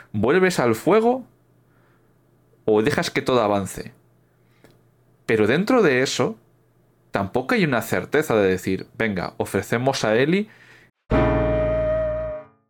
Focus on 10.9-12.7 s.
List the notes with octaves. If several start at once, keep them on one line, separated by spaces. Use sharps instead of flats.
A#1 A2 C#3 A3 D#5